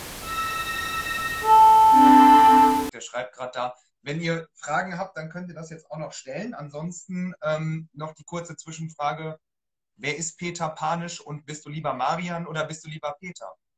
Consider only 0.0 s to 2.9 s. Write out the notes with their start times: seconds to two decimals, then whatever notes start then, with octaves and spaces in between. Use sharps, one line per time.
0.21 E6 A#6
1.44 A4
1.90 C4 D4 B5